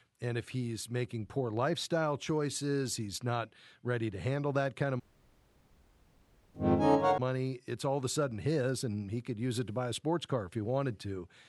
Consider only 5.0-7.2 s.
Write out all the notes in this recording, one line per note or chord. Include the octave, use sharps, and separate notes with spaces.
F2 G#2 D#3
D3 C#4 D#4 G#5
A#4 C#5 F5 F#5